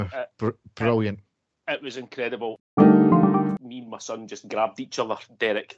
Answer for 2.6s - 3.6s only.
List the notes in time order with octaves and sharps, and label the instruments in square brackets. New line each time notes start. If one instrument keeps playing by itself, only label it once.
[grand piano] D3 A3 D#4 G4 A#4 [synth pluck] G3
[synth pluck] F3
G3
G3